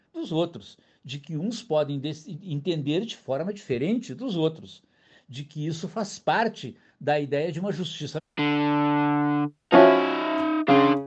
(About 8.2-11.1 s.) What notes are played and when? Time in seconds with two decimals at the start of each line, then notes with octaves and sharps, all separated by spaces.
8.39 D3
9.72 F3 C#4 D#4 F#4 E5
10.68 C#3 D4 C6